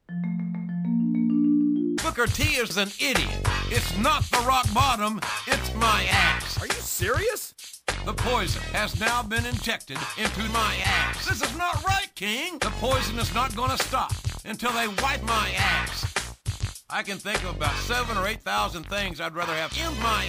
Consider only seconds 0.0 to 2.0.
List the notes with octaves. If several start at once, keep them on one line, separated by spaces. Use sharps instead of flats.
F3
A3
A3
A3
F3
A#3
D4
A#3
D4
D4
D4
F4